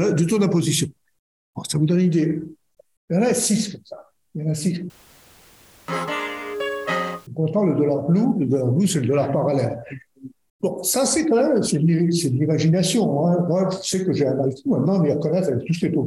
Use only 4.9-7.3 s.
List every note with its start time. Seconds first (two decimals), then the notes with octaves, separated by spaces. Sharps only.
5.88 E2 C4 G#4
6.08 G#3 A#3 D4
6.60 C#5
6.87 F3 C4 D#5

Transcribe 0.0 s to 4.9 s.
du taux d'imposition. ça vous donne une idée. Il y en a six comme ça. Il y en a six.